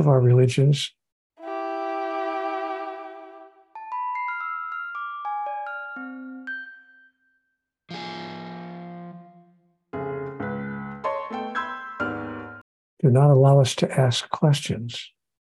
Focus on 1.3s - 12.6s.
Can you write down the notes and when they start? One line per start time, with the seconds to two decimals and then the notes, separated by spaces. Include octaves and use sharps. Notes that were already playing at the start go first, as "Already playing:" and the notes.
1.41 E4 G4
3.75 A5
3.92 B5
4.15 C7
4.28 F6
4.40 E6
4.72 F6
4.95 D6
5.25 G#5
5.46 D5
5.67 F6
5.96 C4
6.47 G6
7.91 F3 G#4
9.93 F1 C#3 G#4
10.40 C#2 B4
11.04 C#5 D#5 A5 C6 C#6
11.30 A3 B3 A4 G5
11.55 B5 C6 E6 G6 G#6
12.00 D#2 G#2 B3 D5 F6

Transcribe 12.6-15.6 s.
do not allow us to ask questions.